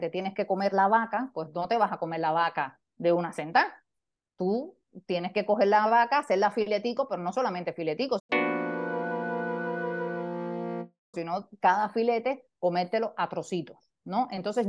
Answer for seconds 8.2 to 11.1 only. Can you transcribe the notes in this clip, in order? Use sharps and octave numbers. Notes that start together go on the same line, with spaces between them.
F3 A#3 B3 D4 F#4 B4